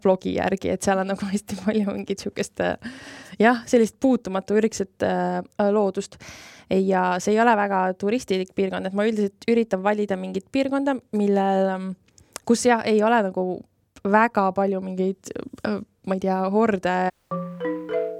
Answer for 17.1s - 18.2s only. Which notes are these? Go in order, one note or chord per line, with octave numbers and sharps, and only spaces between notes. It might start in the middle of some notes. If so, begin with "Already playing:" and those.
F3
D#4 B4
A4 B4 E5